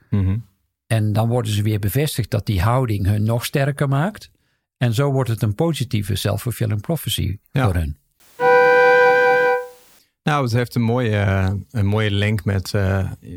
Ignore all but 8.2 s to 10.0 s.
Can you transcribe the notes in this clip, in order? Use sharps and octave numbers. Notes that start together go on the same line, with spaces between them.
B4 G5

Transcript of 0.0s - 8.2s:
Mhm. En dan worden ze weer bevestigd dat die houding hun nog sterker maakt. En zo wordt het een positieve self-fulfilling prophecy voor hen.